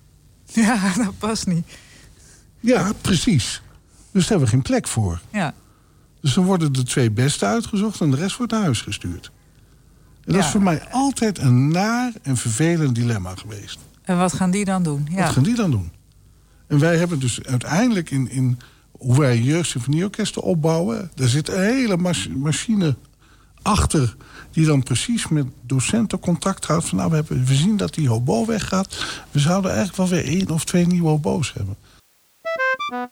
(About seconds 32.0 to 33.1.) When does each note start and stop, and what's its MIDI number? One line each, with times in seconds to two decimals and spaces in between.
32.46 32.55 76
32.58 32.74 72
32.80 32.88 86
32.92 33.04 59